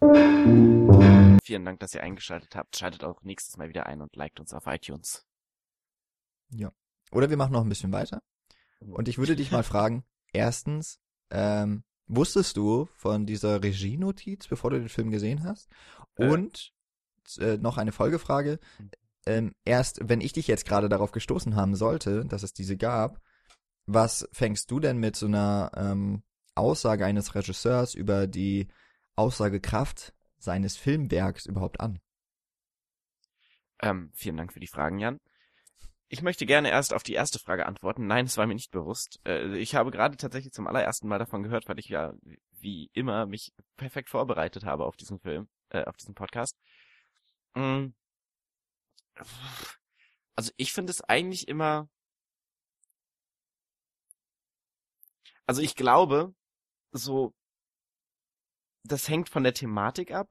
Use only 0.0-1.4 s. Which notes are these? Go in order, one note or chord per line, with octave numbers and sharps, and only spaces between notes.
D4
A#2
G2